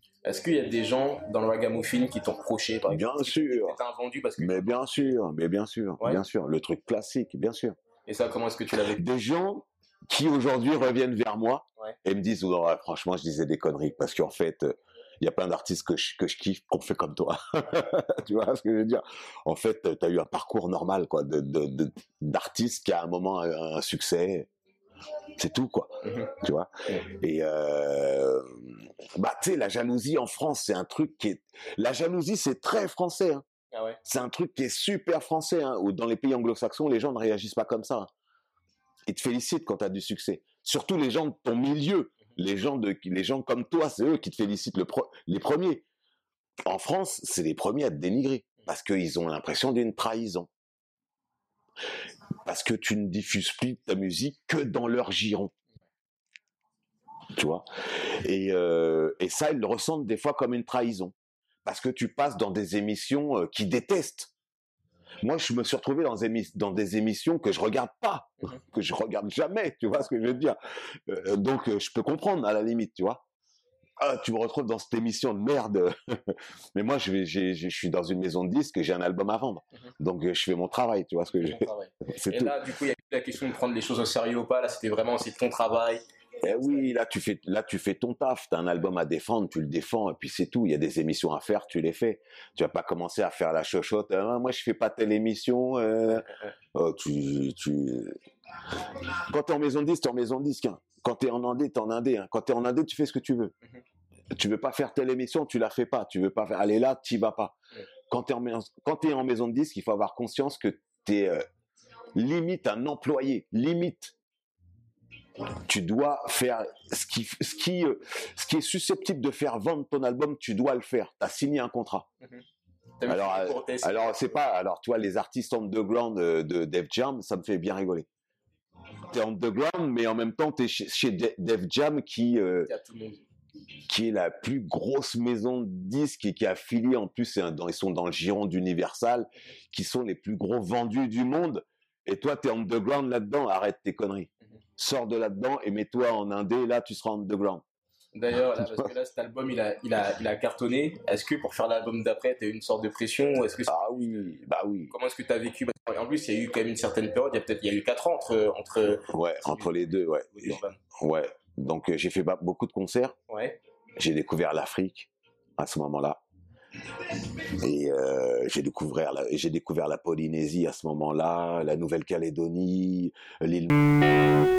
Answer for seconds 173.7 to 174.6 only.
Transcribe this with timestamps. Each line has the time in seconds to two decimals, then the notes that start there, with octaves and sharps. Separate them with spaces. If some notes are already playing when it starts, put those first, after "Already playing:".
Already playing: D3
174.02 F#4